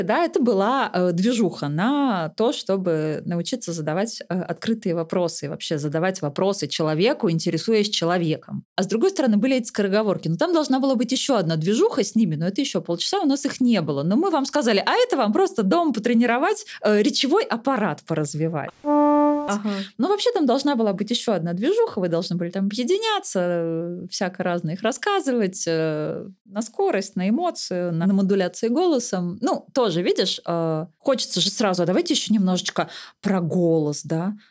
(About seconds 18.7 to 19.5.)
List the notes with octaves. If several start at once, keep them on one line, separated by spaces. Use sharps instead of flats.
D4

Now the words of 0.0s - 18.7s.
да, это была э, движуха на то, чтобы научиться задавать э, открытые вопросы, и вообще задавать вопросы человеку, интересуясь человеком. А с другой стороны были эти скороговорки. Но там должна была быть еще одна движуха с ними, но это еще полчаса, у нас их не было. Но мы вам сказали, а это вам просто дома потренировать, э, речевой аппарат поразвивать.